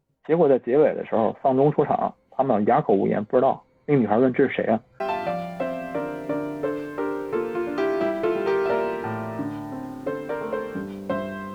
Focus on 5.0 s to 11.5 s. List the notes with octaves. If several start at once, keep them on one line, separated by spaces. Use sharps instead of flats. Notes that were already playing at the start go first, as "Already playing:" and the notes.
Already playing: G3 F4 G4 E5 G5
F5 A5
F3 D5 F5
C4 C5 E5
D3 A#4 D5
D3 A#4 D5
D4 A4 C5
D4 G4 A#4
A#3 F4 A4
F4
D4
E4 G4
G3 E4 G4
F4 A4
G3
G4 A#4
E5
A#3 A#4 D5
A2
D3
C4
D3 A4 C5
A#4 D5
A3
A4 C5
G2
G2 C5 E5